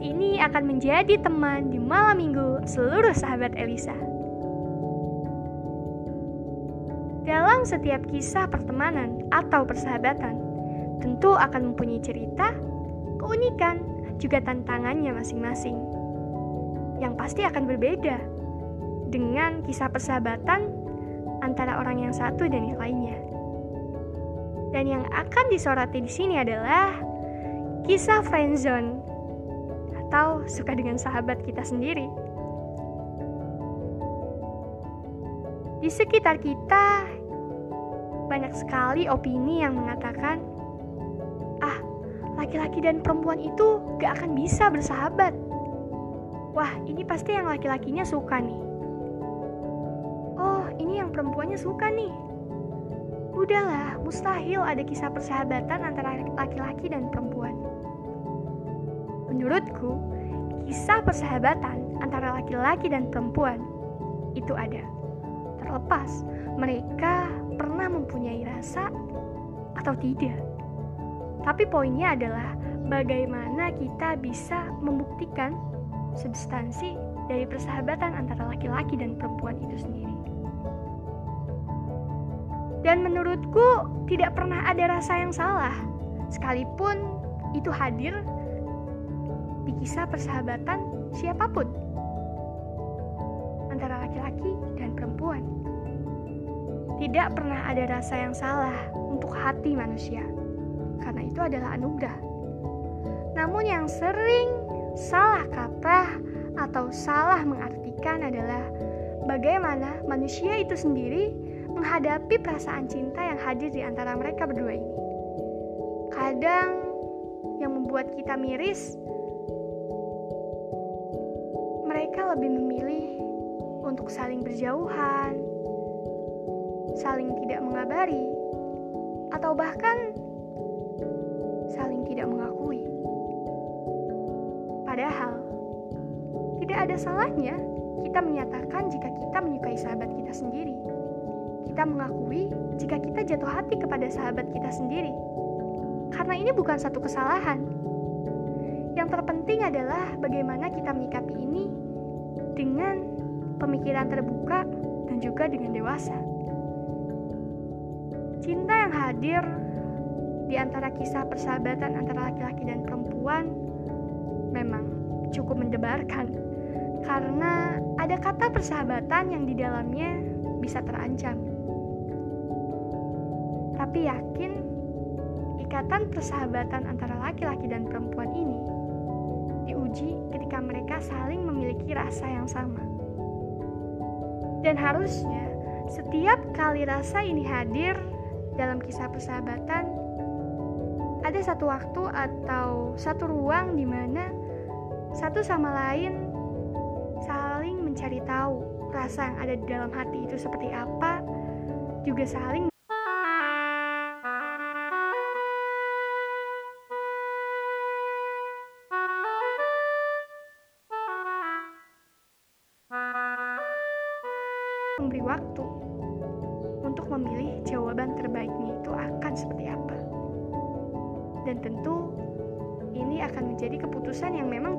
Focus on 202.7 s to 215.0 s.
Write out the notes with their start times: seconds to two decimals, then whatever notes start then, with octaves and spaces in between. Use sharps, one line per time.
202.90 A4
203.06 F#4
203.24 E4
203.40 D4
204.24 B3
204.41 D4
204.58 D4
204.74 D4
204.91 F#4
205.13 B4
205.35 B4
206.91 B4
208.92 F#4
209.08 F#4
209.24 A4
209.41 B4
209.58 D5
210.92 A4
211.08 F#4
211.24 F#4
211.42 E4
212.92 B3
213.14 B3
213.37 B3
213.58 D5
214.25 B4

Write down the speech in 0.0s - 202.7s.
ini akan menjadi teman di malam minggu seluruh sahabat Elisa. Dalam setiap kisah pertemanan atau persahabatan, tentu akan mempunyai cerita, keunikan, juga tantangannya masing-masing. Yang pasti akan berbeda dengan kisah persahabatan antara orang yang satu dan yang lainnya. Dan yang akan disoroti di sini adalah kisah friendzone atau suka dengan sahabat kita sendiri. Di sekitar kita banyak sekali opini yang mengatakan, "Ah, laki-laki dan perempuan itu gak akan bisa bersahabat." Wah, ini pasti yang laki-lakinya suka nih. Oh, ini yang perempuannya suka nih Udahlah, mustahil ada kisah persahabatan antara laki-laki dan perempuan. Menurutku, kisah persahabatan antara laki-laki dan perempuan itu ada. Terlepas mereka pernah mempunyai rasa atau tidak. Tapi poinnya adalah bagaimana kita bisa membuktikan substansi dari persahabatan antara laki-laki dan perempuan itu sendiri. Dan menurutku tidak pernah ada rasa yang salah, sekalipun itu hadir di kisah persahabatan siapa pun antara laki-laki dan perempuan. Tidak pernah ada rasa yang salah untuk hati manusia, karena itu adalah anugerah. Namun yang sering salah kaprah atau salah mengartikan adalah bagaimana manusia itu sendiri menghadapi perasaan cinta yang hadir di antara mereka berdua ini. Kadang yang membuat kita miris, mereka lebih memilih untuk saling berjauhan, saling tidak mengabari, atau bahkan saling tidak mengakui. Padahal, tidak ada salahnya kita menyatakan jika kita menyukai sahabat kita sendiri kita mengakui jika kita jatuh hati kepada sahabat kita sendiri. Karena ini bukan satu kesalahan. Yang terpenting adalah bagaimana kita menyikapi ini dengan pemikiran terbuka dan juga dengan dewasa. Cinta yang hadir di antara kisah persahabatan antara laki-laki dan perempuan memang cukup mendebarkan karena ada kata persahabatan yang di dalamnya bisa terancam tapi yakin ikatan persahabatan antara laki-laki dan perempuan ini diuji ketika mereka saling memiliki rasa yang sama. Dan harusnya setiap kali rasa ini hadir dalam kisah persahabatan, ada satu waktu atau satu ruang di mana satu sama lain saling mencari tahu rasa yang ada di dalam hati itu seperti apa, juga saling